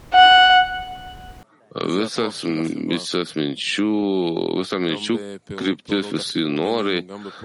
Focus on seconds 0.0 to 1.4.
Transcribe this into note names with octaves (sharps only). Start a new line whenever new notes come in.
F#5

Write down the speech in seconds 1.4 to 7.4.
visas, visas minčių, visa minčių kryptis, visi norai,